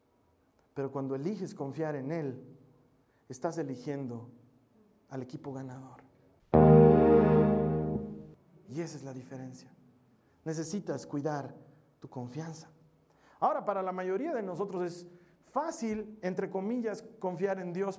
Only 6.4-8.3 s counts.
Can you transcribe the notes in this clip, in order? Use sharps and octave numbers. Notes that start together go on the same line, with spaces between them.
D#2 D#3 G#3